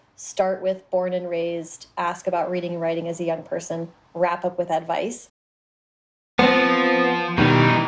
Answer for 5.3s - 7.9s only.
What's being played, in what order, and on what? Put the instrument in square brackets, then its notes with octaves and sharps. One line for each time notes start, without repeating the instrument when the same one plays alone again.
[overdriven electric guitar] F3 [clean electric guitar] B3 C4
[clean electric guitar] B2 D#3 G3 [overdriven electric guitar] E3 D#4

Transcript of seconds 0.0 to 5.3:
start with born and raised, ask about reading and writing as a young person, wrap up with advice.